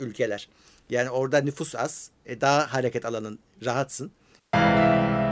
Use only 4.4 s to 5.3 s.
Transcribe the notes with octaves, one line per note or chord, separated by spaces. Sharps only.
C#2 C3 E3 G3 F5
E5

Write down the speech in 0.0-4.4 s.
ülkeler. Yani orada nüfus az, e, daha hareket alanın rahatsın.